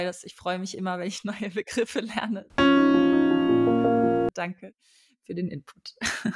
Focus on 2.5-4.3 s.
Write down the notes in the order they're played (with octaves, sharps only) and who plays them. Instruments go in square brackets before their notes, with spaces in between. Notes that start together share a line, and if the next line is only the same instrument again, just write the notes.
[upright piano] F3 [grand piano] C#4
[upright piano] D#4
F3
D#4
F3
A#2
A#3
A#3
F3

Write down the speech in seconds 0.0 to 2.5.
Das, ich freue mich immer, wenn ich neue Begriffe lerne.